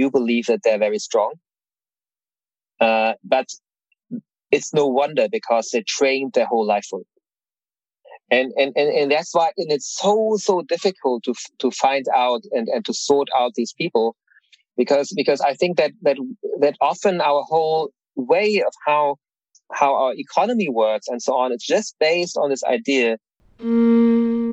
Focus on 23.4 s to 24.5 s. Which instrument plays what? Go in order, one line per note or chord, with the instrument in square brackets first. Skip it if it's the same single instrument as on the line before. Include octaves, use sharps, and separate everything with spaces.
[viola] A#3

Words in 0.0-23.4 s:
you believe that they're very strong. Uh, but it's no wonder because they trained their whole life for it. And, and, and, and that's why, and it's so, so difficult to, to find out and, and to sort out these people because, because I think that, that, that often our whole way of how how our economy works and so on. It's just based on this idea